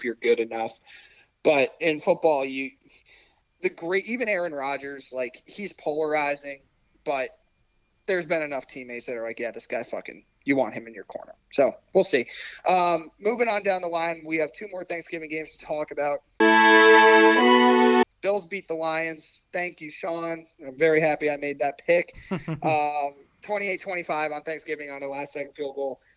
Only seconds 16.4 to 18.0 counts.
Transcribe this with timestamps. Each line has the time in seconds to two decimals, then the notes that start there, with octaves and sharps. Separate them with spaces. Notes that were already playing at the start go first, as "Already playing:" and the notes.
Already playing: A3 E4 A4
17.39 B3 F#4 A4 B5